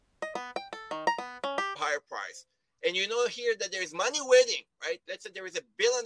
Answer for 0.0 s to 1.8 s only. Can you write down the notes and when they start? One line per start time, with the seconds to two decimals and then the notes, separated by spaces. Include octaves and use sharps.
0.22 D#5
0.35 B3
0.56 G5
0.73 A4
0.91 D#3
1.07 A#5
1.18 B3
1.44 C#4
1.58 G4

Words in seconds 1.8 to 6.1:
higher price, and you know here that there is money waiting, right? Let's say there is a billion